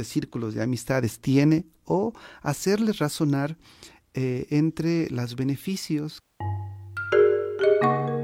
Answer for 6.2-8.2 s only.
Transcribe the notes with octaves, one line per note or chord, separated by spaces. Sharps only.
G2
F6
F#4 G#4 A#4 D5
G4 G#4 D#5
C#3 A#3 D#4 F#5 C#6
A#4